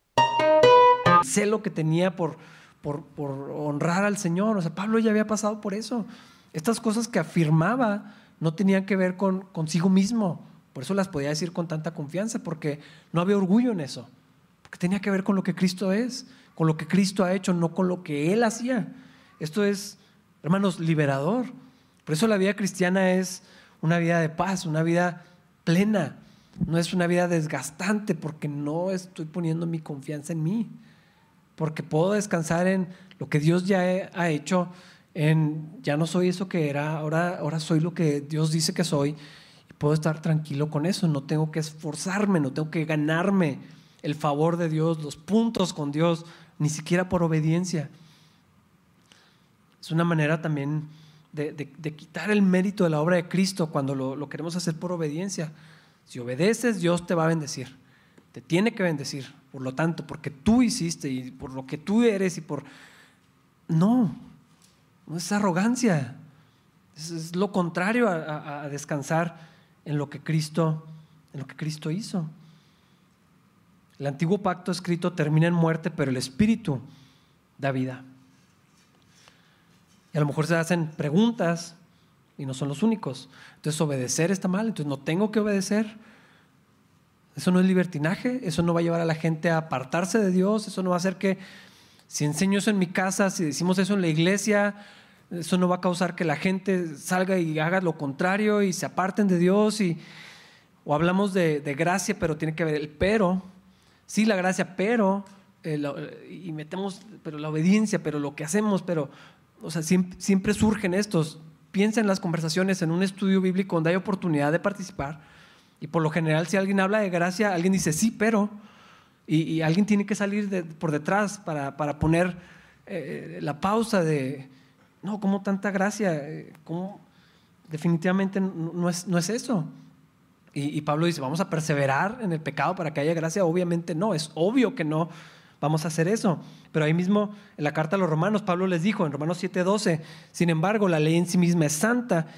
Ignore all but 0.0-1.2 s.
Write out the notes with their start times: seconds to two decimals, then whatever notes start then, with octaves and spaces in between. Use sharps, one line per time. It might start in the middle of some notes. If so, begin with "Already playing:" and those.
0.18 A#5
0.39 D#4
0.63 B4
1.06 F3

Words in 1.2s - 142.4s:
celo que tenía por, por, honrar al Señor. O sea, Pablo ya había pasado por eso. Estas cosas que afirmaba no tenían que ver con consigo mismo. Por eso las podía decir con tanta confianza, porque no había orgullo en eso que tenía que ver con lo que Cristo es, con lo que Cristo ha hecho, no con lo que Él hacía. Esto es, hermanos, liberador. Por eso la vida cristiana es una vida de paz, una vida plena. No es una vida desgastante porque no estoy poniendo mi confianza en mí. Porque puedo descansar en lo que Dios ya ha hecho, ya no soy eso que era, ahora, ahora soy lo que Dios dice que soy. Puedo estar tranquilo con eso. No tengo que esforzarme, no tengo que ganarme el favor de Dios, los puntos con Dios, ni siquiera por obediencia. Es una manera también de, quitar el mérito de la obra de Cristo cuando lo, queremos hacer por obediencia. Si obedeces, Dios te va a bendecir. Te tiene que bendecir. Por lo tanto, porque tú hiciste y por lo que tú eres y por... No, no es arrogancia. Es, lo contrario a, a descansar en lo que Cristo, en lo que Cristo hizo. El antiguo pacto escrito termina en muerte, pero el Espíritu da vida. Y a lo mejor se hacen preguntas y no son los únicos. Entonces obedecer está mal, entonces no tengo que obedecer. Eso no es libertinaje, eso no va a llevar a la gente a apartarse de Dios, eso no va a hacer que si enseño eso en mi casa, si decimos eso en la iglesia, eso no va a causar que la gente salga y haga lo contrario y se aparten de Dios. Y, o hablamos de, de gracia, pero tiene que ver el pero sí la gracia, pero, eh, y metemos, pero la obediencia, pero lo que hacemos, pero, o sea, siempre, surgen estos. Piensa en las conversaciones, en un estudio bíblico donde hay oportunidad de participar, y por lo general si alguien habla de gracia, alguien dice sí, pero, y, alguien tiene que salir por detrás para, poner eh, la pausa de, no, ¿cómo tanta gracia? Eh. Definitivamente no es, no es eso. Y, Pablo dice, vamos a perseverar en el pecado para que haya gracia. Obviamente no, es obvio que no vamos a hacer eso. Pero ahí mismo en la carta a los romanos, Pablo les dijo en Romanos 7:12, sin embargo, la ley en sí misma es santa